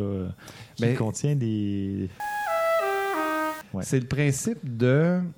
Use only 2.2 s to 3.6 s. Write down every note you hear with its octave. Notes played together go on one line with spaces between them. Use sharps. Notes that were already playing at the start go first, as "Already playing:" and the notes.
Already playing: G#5
E5
G4
D#4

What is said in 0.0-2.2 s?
euh, qui Ben, contient des.